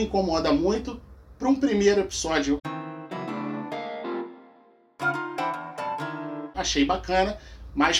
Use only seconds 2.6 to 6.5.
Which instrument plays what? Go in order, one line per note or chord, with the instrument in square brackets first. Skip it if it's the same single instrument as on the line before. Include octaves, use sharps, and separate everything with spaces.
[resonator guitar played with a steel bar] D#3 E3 C4
[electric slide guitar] C#3 E3 F#3 [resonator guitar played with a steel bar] A#3 B3 E4
[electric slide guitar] C#3 A3 E4 [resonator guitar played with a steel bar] B3 D4
[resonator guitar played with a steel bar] G#3 A#3 [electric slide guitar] D#5 F5
[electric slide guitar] C4 F4 G4
[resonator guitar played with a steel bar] G2 C#3 F4 F#5
D#4 F4
E3 D4 E4 C5 F#5 G5
E2
F2 B2 G3 D5 A5
D3 D#3 E4